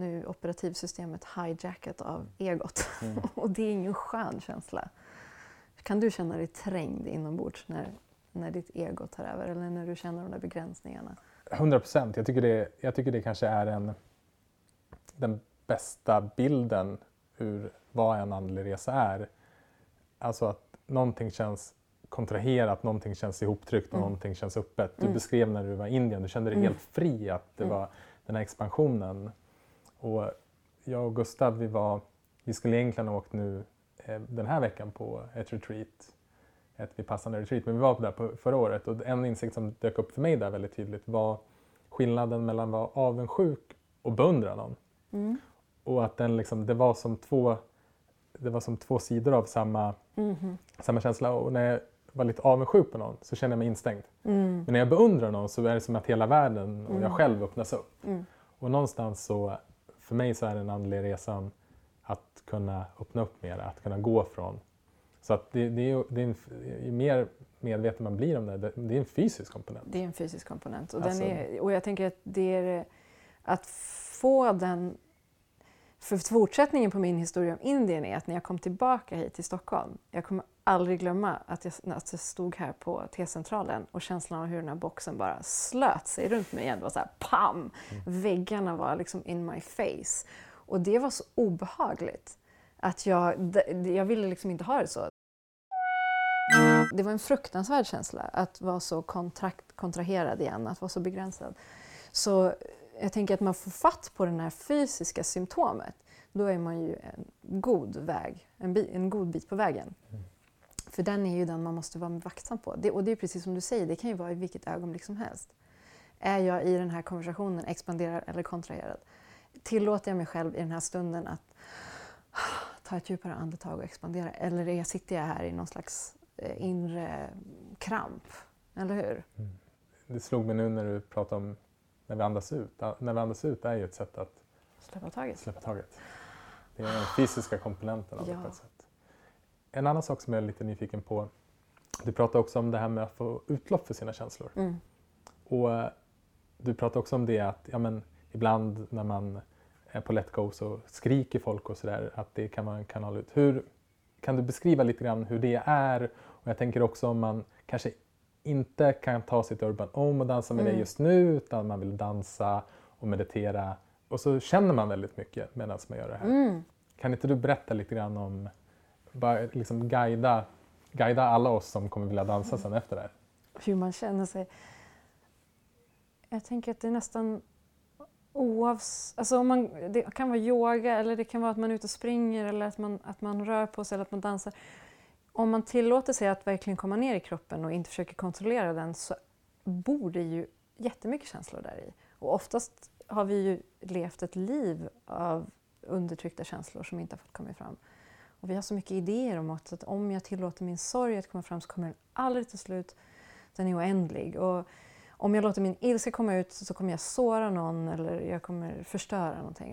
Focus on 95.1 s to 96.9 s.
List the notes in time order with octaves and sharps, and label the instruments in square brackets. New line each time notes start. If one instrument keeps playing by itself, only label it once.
[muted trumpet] F#5
[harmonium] D#3 A#3 [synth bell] E6 G6 B6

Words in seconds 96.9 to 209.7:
Det var en fruktansvärd känsla att vara så kontrakt, kontraherad igen, att vara så begränsad. Så jag tänker att man får fatt på det här fysiska symptomet. Då är man ju en god väg, en, bi, en god bit på vägen. För den är ju den man måste vara vaktsam på. Det, och det är precis som du säger, det kan ju vara i vilket ögonblick som helst. Är jag i den här konversationen expanderad eller kontraherad? Tillåter jag mig själv i den här stunden att ta ett djupare andetag och expandera? Eller är sitter jag här i någon slags eh, inre kramp? Eller hur? Det slog mig nu när du pratade om när vi andas ut. När vi andas ut är ju ett sätt att Släppa taget. släppa taget. Det är den fysiska komponenten av det Ja. på ett sätt. En annan sak som jag är lite nyfiken på. Du pratade också om det här med att få utlopp för sina känslor. Mm. Och eh, du pratade också om det att ja, men, ibland när man på let go så skriker folk och sådär att det kan vara en kanal ut. Hur, kan du beskriva lite grann hur det är? Och jag tänker också om man kanske inte kan ta sitt Urban Om och dansa med Mm. det just nu utan man vill dansa och meditera och så känner man väldigt mycket medan man gör det här. Mm. Kan inte du berätta lite grann om, bara liksom guida, guida alla oss som kommer vilja dansa sen efter det här? hur man känner sig. jag tänker att det är nästan oavs... Alltså om man, det kan vara yoga eller det kan vara att man är ute och springer eller att man, att man rör på sig eller att man dansar. Om man tillåter sig att verkligen komma ner i kroppen och inte försöker kontrollera den så bor det ju jättemycket känslor där i. Och oftast har vi ju levt ett liv av undertryckta känslor som inte har fått komma fram. Och vi har så mycket idéer om att om jag tillåter min sorg att komma fram så kommer den aldrig till slut. Den är oändlig. Och om jag låter min ilska komma ut så kommer jag såra någon eller jag kommer förstöra någonting.